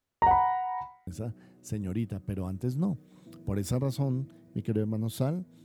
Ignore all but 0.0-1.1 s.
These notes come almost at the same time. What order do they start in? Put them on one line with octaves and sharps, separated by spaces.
A#5 F#5 B5